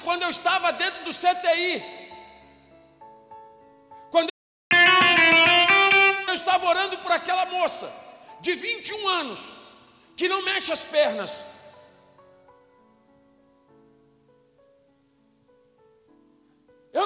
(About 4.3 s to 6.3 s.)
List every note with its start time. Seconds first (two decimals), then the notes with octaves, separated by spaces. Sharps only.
4.72 F4
4.87 F#4
5.02 F4
5.18 E4
5.32 E4
5.47 F4
5.70 G4
5.92 G4